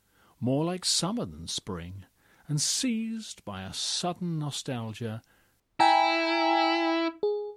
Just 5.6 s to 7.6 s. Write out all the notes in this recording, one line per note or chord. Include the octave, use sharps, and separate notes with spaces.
E4 G5 G#5 A#5
G#4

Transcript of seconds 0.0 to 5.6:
more like summer than spring, and seized by a sudden nostalgia,